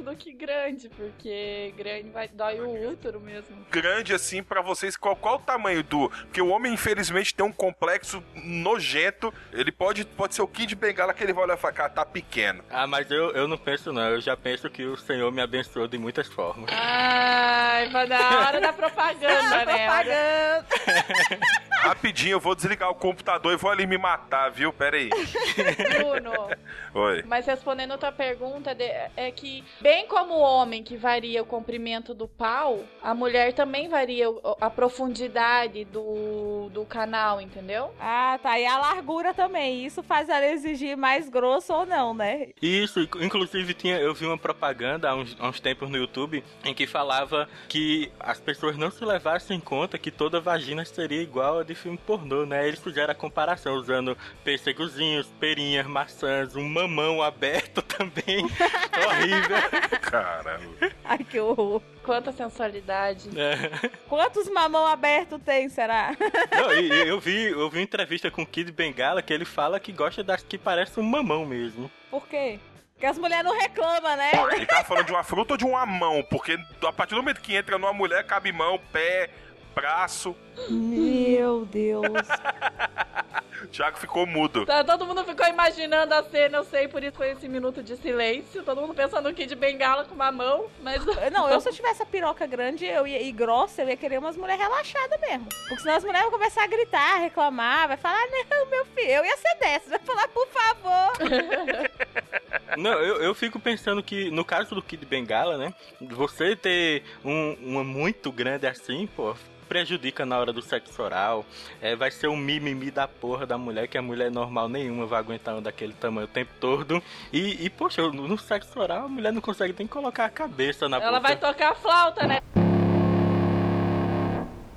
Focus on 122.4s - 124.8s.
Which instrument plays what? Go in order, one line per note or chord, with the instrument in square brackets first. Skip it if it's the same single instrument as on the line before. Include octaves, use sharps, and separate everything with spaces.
[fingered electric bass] G#2 F3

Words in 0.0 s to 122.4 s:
do que grande, porque grande vai dói o útero mesmo. Grande assim pra vocês, qual, qual o tamanho do. Porque o homem, infelizmente, tem um complexo nojento. Ele pode, pode ser o Kid Bengala que ele vai olhar e falar, cara, tá pequeno. Ah, mas eu, eu não penso não, eu já penso que o Senhor me abençoou de muitas formas. Ai, vai na hora da propaganda, né? Propaganda. Rapidinho, eu vou desligar o computador e vou ali me matar, viu? Pera aí. Bruno, Oi. mas respondendo a tua pergunta, de- é que, bem como o homem que varia o comprimento do pau, a mulher também varia a profundidade do, do canal, entendeu? Ah, tá. E a largura também. Isso faz ela exigir mais grosso ou não, né? Isso, inc- inclusive tinha, eu vi uma propaganda há uns, há uns tempos no YouTube em que falava que as pessoas não se levassem em conta que toda vagina seria igual a de filme pornô, né? Eles fizeram a comparação usando pêssegozinhos, perinhas, maçãs, um mamão aberto também. Horrível. Caramba. Ai, que horror. Quanta sensualidade. É. Quantos mamão aberto tem, será? Não, e- e eu vi, eu vi uma entrevista com o Kid Bengala que ele fala que gosta das que parecem um mamão mesmo. Por quê? Porque as mulheres não reclamam, né? Ele tava falando de uma fruta ou de uma mão? Porque a partir do momento que entra numa mulher, cabe mão, pé, braço. Meu Deus. O Thiago ficou mudo. Tá, todo mundo ficou imaginando a cena, eu sei, por isso foi esse minuto de silêncio. Todo mundo pensando no Kid Bengala com uma mão, mas. Não, eu se eu tivesse a piroca grande eu ia, e grossa, eu ia querer umas mulheres relaxadas mesmo. Porque senão as mulheres vão começar a gritar, reclamar, vai falar, não, meu filho, eu ia ser dessa, vai falar, por favor. Não, eu, eu fico pensando que no caso do Kid Bengala, né? Você ter um, uma muito grande assim, pô. Prejudica na hora do sexo oral. É, vai ser um mimimi da porra da mulher, que a mulher normal nenhuma vai aguentar um daquele tamanho o tempo todo. E, e poxa, no no sexo oral a mulher não consegue nem colocar a cabeça na Ela boca. vai tocar a flauta, né?